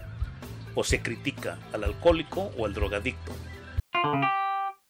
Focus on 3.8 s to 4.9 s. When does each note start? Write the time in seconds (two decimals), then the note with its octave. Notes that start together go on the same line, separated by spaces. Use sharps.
3.95 F4
4.04 D3
4.13 C#3
4.22 G4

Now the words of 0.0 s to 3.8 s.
O se critica al alcohólico o al drogadicto.